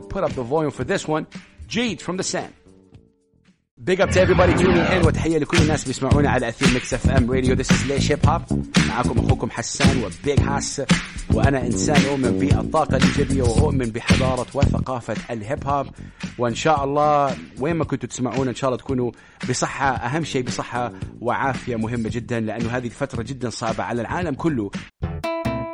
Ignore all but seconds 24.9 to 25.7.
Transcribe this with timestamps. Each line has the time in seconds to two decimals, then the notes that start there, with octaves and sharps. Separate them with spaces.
25.02 F1 E2 D3
25.24 E4
25.45 C2 A#2 A3 C4 E4